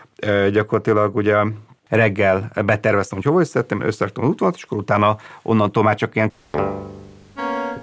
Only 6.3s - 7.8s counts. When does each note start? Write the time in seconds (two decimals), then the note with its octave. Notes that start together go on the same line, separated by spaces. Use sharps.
6.54 D2 G2
7.38 A#3 B3 C#4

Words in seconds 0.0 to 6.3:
ö, gyakorlatilag ugye reggel beterveztem, hogy hova összetettem, összeraktam az útvonalat, és akkor utána onnantól már csak ilyen